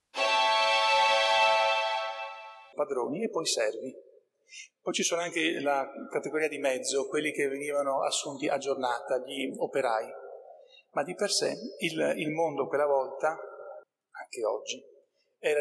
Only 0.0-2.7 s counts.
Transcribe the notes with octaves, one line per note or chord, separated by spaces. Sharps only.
C#5 E5 G5 A5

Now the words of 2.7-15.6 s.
padroni, e poi servi. Poi ci sono anche la categoria di mezzo, quelli che venivano assunti a giornata, gli operai. Ma di per sé il, il mondo quella volta, anche oggi, era